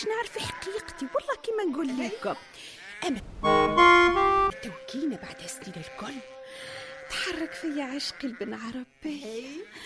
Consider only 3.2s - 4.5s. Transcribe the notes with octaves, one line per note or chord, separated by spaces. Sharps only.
D#3 G#3 C#6
F4 C6 C#6
G4